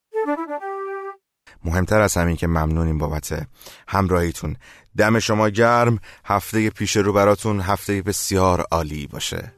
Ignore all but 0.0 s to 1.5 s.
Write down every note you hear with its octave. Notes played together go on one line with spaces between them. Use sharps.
A4
D4
E4
D4
G4